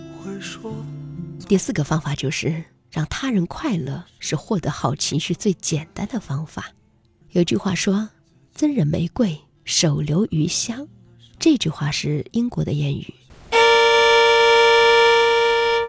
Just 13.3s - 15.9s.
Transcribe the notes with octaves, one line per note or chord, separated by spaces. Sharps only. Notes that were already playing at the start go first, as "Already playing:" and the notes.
A#4 D5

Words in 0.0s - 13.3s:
第四个方法就是让他人快乐，是获得好情绪最简单的方法。有句话说。赠人玫瑰，手留余香。这句话是英国的谚语，